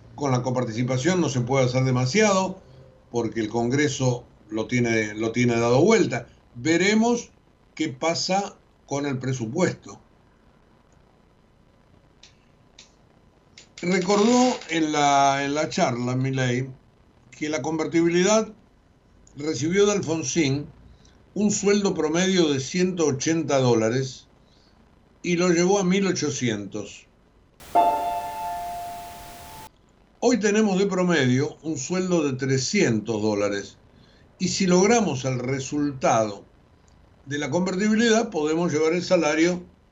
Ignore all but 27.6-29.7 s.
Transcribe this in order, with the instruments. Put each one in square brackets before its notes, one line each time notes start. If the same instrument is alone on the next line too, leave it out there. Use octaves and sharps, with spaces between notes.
[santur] F5 A5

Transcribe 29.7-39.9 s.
Hoy tenemos de promedio un sueldo de 300 dólares y si logramos el resultado de la convertibilidad podemos llevar el salario